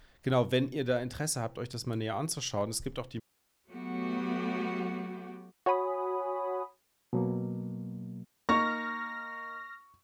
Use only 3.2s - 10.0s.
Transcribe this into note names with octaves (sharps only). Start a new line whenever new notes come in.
F#3 A3 B3 F#4 G4
F#4 C#5 G#5 B5 D#6
B2 F#3 A#3
A#3 D#4 C#6 F6 A#6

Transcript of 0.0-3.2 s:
Genau, wenn ihr da Interesse habt, euch das mal näher anzuschauen, es gibt auch die